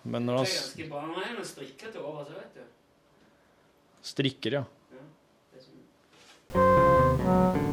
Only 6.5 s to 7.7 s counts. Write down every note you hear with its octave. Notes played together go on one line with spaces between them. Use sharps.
F#2 F#3 C5
C2 C#3 F3
D#2 C3 B3
D1 C#2 B2 F#3
A1 F#2 D3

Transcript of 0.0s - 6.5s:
Men når han er er strikker til over, så vet du. strikker, ja. Ja, sånn.